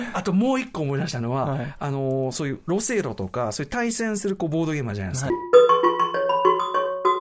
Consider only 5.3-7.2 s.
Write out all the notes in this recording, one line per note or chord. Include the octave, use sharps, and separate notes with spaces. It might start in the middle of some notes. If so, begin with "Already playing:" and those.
Already playing: F4
B4 D#6
C#6
F4 C#6
C#6
C#5
B5
F#4 C#6
D#6
C#5 C#6
F#4 D#6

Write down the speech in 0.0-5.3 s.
あともう一個思い出したのは、はい、あのー、そういうロセロとか、そういう対戦するこうボードゲームじゃないですか。